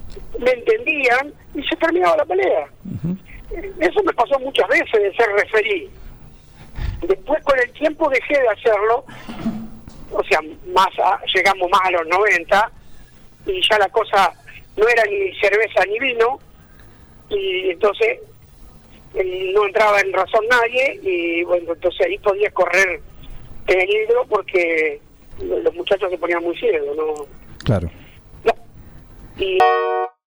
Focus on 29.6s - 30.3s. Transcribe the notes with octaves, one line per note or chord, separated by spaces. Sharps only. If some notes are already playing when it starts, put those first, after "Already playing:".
Already playing: F#4 A#4 D#5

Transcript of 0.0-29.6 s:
me entendían y se terminaba la pelea. Eso me pasó muchas veces de ser referí. Después con el tiempo dejé de hacerlo, o sea, más a- llegamos más a los 90 y ya la cosa no era ni cerveza ni vino y entonces no entraba en razón nadie y bueno, entonces ahí podía correr peligro porque lo- los muchachos se ponían muy ciegos, ¿no? Claro. Y